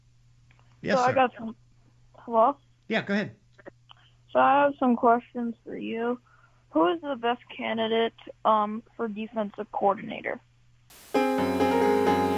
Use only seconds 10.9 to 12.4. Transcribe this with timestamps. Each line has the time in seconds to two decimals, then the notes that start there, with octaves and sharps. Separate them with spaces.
11.14 C4 G#4
11.38 F#2
11.60 C4 G#4
11.71 A#4
11.81 G#3 G#4
12.07 F#2 G#4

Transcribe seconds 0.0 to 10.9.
Yes, so sir. I got some. Hello. Yeah, go ahead. So I have some questions for you. Who is the best candidate um, for defensive coordinator?